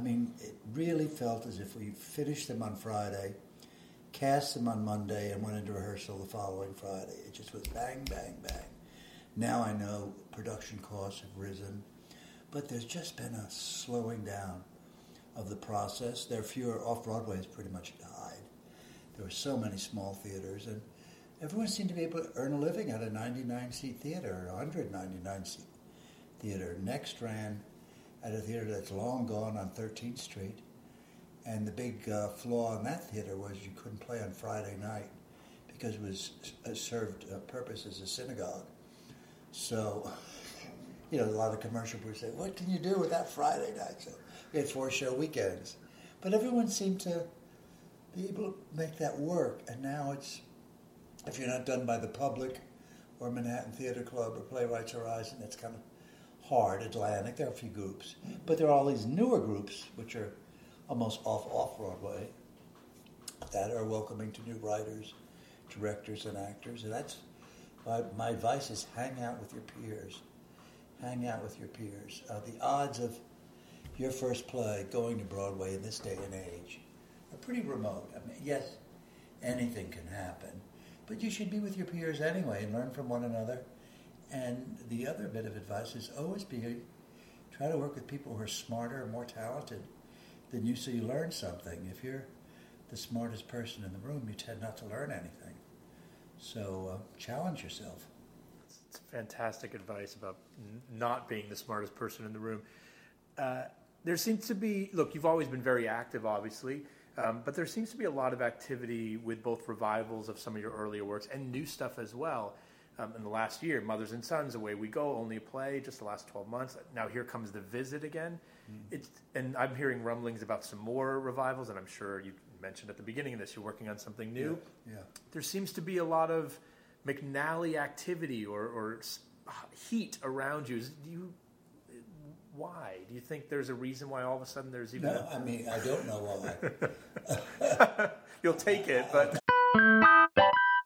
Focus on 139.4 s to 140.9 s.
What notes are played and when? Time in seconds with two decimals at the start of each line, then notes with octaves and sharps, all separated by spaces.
139.49 B4
139.74 A3 G6
140.02 E4 A5 D#6 G6
140.37 C5 D5 G5 A5 B5
140.53 B5 G6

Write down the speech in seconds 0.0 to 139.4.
mean, it really felt as if we finished them on Friday, cast them on Monday, and went into rehearsal the following Friday. It just was bang, bang, bang. Now I know production costs have risen, but there's just been a slowing down of the process. There are fewer off Broadway has pretty much died. There were so many small theaters, and everyone seemed to be able to earn a living at a 99 seat theater or 199 seat theater. Next ran at a theater that's long gone on 13th Street, and the big uh, flaw in that theater was you couldn't play on Friday night because it was uh, served uh, purpose as a synagogue. So, you know, a lot of commercial people say, "What can you do with that Friday night?" So we had four show weekends, but everyone seemed to be able to make that work. And now it's if you're not done by the public or Manhattan Theater Club or Playwrights Horizon, it's kind of hard. Atlantic, there are a few groups, but there are all these newer groups which are almost off off Broadway that are welcoming to new writers, directors, and actors, and that's my, my advice is hang out with your peers. Hang out with your peers. Uh, the odds of your first play going to Broadway in this day and age are pretty remote. I mean, yes, anything can happen, but you should be with your peers anyway and learn from one another. And the other bit of advice is always be try to work with people who are smarter more talented than you, so you learn something. If you're the smartest person in the room, you tend not to learn anything. So uh, challenge yourself. It's fantastic advice about n- not being the smartest person in the room. Uh, there seems to be, look, you've always been very active, obviously, um, but there seems to be a lot of activity with both revivals of some of your earlier works and new stuff as well. Um, in the last year, Mothers and Sons, Away We Go, only a play, just the last 12 months. Now here comes The Visit again. It's, and I'm hearing rumblings about some more revivals, and I'm sure you mentioned at the beginning of this you're working on something new Yeah. there seems to be a lot of McNally activity or, or heat around you. Do you why? Do you think there's a reason why all of a sudden there's even? No, a- I mean I don't know why. You'll take it, but